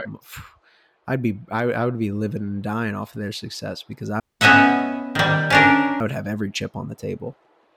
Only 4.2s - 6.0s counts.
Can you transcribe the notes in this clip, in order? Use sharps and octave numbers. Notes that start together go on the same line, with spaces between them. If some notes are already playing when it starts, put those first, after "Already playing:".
B3 C#4 D#5 E5 F#5
D#3 G3
C#4 D4 A#4